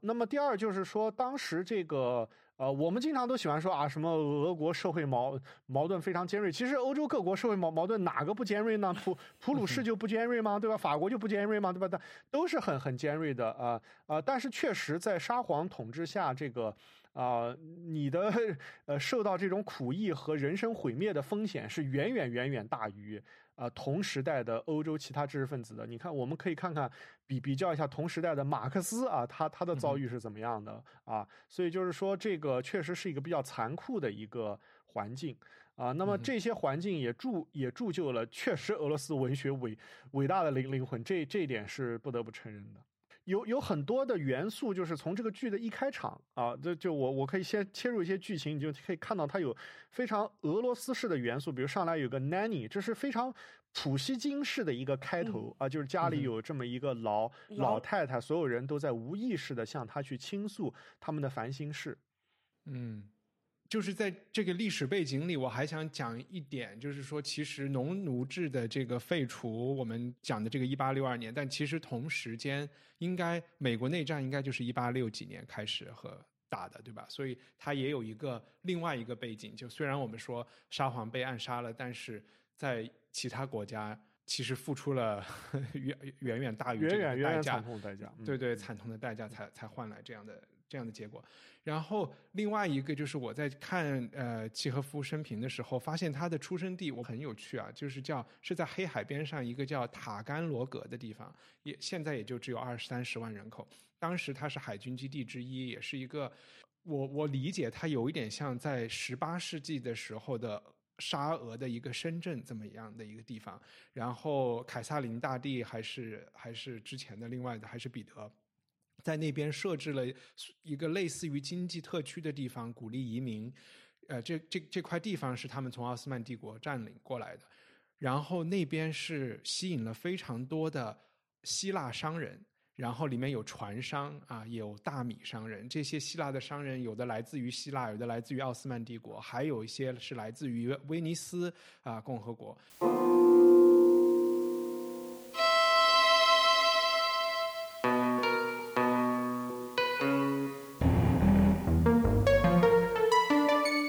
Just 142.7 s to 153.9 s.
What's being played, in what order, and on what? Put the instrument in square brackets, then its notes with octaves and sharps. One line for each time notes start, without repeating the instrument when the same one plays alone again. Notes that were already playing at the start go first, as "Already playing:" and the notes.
[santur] F3 A#3 B3 D#4
[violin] E5 C6
[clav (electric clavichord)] B2
A#4
B2
B4
C#3
[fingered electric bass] D#1 G#1 F2 C4
E1 G3
[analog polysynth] E2
A#3
G#1
C#5
F3
A#4
A4
B5
D4
D5
C#7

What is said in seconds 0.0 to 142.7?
那么第二就是说，当时这个。呃，我们经常都喜欢说啊，什么俄国社会矛矛盾非常尖锐。其实欧洲各国社会矛矛盾哪个不尖锐呢？普普鲁士就不尖锐吗？对吧？法国就不尖锐吗？对吧？但都是很很尖锐的啊啊！但是确实在沙皇统治下，这个。啊，你的呃受到这种苦役和人生毁灭的风险是远远远远大于啊同时代的欧洲其他知识分子的。你看，我们可以看看比比较一下同时代的马克思啊，他他的遭遇是怎么样的啊？所以就是说，这个确实是一个比较残酷的一个环境啊。那么这些环境也铸也铸就了确实俄罗斯文学伟伟大的灵灵魂，这这一点是不得不承认的。有有很多的元素，就是从这个剧的一开场啊，就就我我可以先切入一些剧情，你就可以看到它有 非常俄罗斯式的元素，比如上来有个 nanny，这是非常 普希金式的一个开头啊，就是家里有这么一个老老太太，所有人都在无意识的向她去倾诉他们的烦心事，嗯。就是在这个历史背景里，我还想讲一点，就是说，其实农奴制的这个废除，我们讲的这个一八六二年，但其实同时间，应该美国内战应该就是一八六几年开始和打的，对吧？所以它也有一个另外一个背景。就虽然我们说沙皇被暗杀了，但是在其他国家其实付出了远远远大于这个代价，代价，对对，惨痛的代价才才换来这样的。这样的结果，然后另外一个就是我在看呃契诃夫生平的时候，发现他的出生地我很有趣啊，就是叫是在黑海边上一个叫塔甘罗格的地方，也现在也就只有二三十万人口。当时它是海军基地之一，也是一个我我理解它有一点像在十八世纪的时候的沙俄的一个深圳这么样的一个地方。然后凯撒林大帝还是还是之前的另外的还是彼得。在那边设置了一个类似于经济特区的地方，鼓励移民。呃，这这这块地方是他们从奥斯曼帝国占领过来的，然后那边是吸引了非常多的希腊商人。然后里面有船商啊，有大米商人。这些希腊的商人有的来自于希腊，有的来自于奥斯曼帝国，还有一些是来自于威尼斯啊共和国。